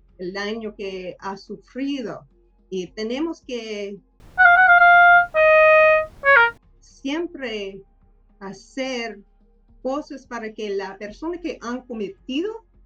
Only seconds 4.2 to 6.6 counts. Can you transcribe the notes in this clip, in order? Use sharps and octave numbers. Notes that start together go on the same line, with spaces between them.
F#5
F5
F#5
F5
F5
D#5
C#5
A#4